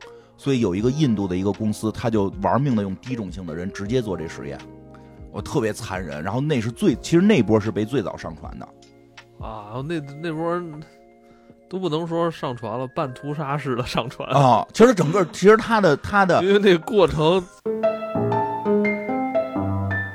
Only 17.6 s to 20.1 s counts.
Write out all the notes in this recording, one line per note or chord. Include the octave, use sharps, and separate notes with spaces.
A3
E5
A#1
A5
G#3
C7
C4
E5
G2
A6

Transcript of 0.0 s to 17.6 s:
所以有一个印度的一个公司，他就玩命的用低种性的人直接做这实验，我特别残忍。然后那是最，其实那波是被最早上传的。啊，那那波都不能说上传了，半屠杀式的上传，啊，其实整个其实他的他的，因为那个过程